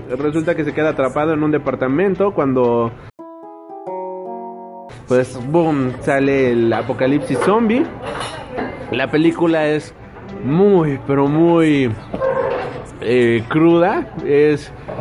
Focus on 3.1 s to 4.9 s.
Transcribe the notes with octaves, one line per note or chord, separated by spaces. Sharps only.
E4
G#4
G4
F#3
A#3